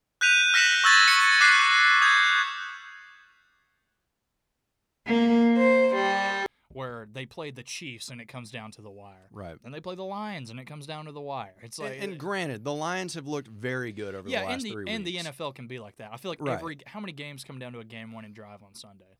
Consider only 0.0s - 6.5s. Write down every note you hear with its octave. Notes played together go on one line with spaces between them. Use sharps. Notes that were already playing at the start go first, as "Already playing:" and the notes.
F#6 G6 B6 D#7 F7
F6 A#6 B6 C#7 E7 F#7
C#6 E6 G#6 A6 F#7
C#7
D6 F#6 B6 C7
D#6 G6 G#6
A#3
C5
G3